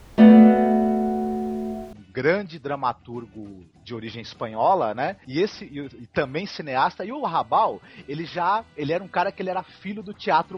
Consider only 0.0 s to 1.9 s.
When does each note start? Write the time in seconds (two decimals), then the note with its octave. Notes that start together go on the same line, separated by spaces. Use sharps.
0.18 A3 B3 F#4 D5 F5 F#5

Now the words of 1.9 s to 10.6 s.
grande dramaturgo de origem espanhola, né? E esse e, e também cineasta. E o Rabal, ele já ele era um cara que ele era filho do teatro